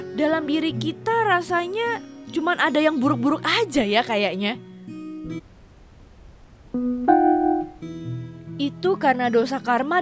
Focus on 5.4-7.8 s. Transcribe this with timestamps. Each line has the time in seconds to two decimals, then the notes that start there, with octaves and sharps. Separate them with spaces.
6.74 B3
7.08 D#4 F4 F#5 G5